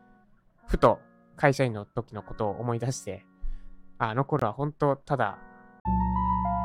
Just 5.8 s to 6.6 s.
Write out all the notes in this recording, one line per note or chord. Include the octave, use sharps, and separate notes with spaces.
C2 A#2 F#3 A5
A#5
B5
A#5
B5
F5